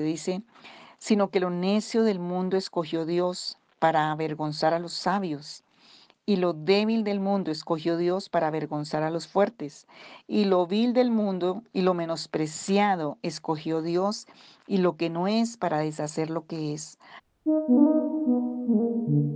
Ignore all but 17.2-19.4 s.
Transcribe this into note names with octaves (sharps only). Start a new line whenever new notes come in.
D#4
B3
D4
D#4
B3
A#3
G#3
A#3
D3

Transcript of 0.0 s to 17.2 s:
dice, sino que lo necio del mundo escogió Dios para avergonzar a los sabios y lo débil del mundo escogió Dios para avergonzar a los fuertes. Y lo vil del mundo y lo menospreciado escogió Dios y lo que no es para deshacer lo que es,